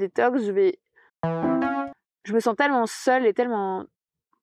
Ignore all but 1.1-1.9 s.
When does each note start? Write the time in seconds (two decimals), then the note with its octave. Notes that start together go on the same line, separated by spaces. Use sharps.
1.23 E3
1.43 C4 E4
1.62 C#4 F5